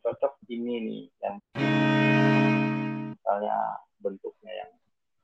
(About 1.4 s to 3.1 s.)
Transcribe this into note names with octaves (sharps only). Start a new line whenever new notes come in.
C#3 A3 D#4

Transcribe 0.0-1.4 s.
cocok ini nih yang